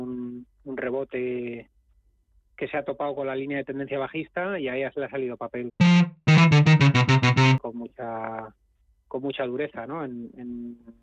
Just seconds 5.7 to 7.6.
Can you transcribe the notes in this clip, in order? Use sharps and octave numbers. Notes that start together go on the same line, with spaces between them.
F3
D#3
E3
D3
D#3
C#3
B2
C3
B2
C3